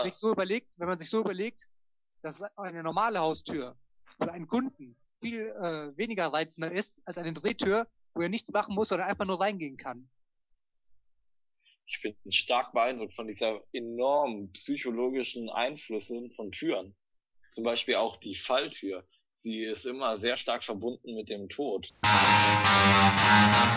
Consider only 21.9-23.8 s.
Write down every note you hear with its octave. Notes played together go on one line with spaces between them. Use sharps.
G#2
G2
G#2
G2
G2
G#2
A#2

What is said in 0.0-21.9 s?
sich so überlegt, wenn man sich so überlegt, dass eine normale Haustür für einen Kunden viel äh, weniger reizender ist als eine Drehtür, wo er nichts machen muss, sondern einfach nur reingehen kann. Ich bin stark beeindruckt von dieser enormen psychologischen Einflüssen von Türen. Zum Beispiel auch die Falltür. Sie ist immer sehr stark verbunden mit dem Tod.